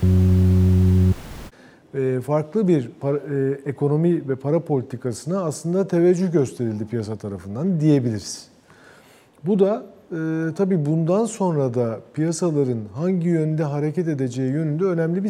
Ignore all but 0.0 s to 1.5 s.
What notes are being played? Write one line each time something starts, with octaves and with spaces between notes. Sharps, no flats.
F#2